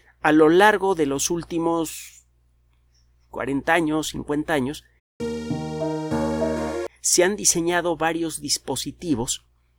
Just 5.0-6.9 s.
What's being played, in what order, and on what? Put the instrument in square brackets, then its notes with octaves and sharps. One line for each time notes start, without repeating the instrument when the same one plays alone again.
[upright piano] D#2 [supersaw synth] A#4
[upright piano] D#3
D#4
[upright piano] D#2 [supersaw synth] C#5
[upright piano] D#4
[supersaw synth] F4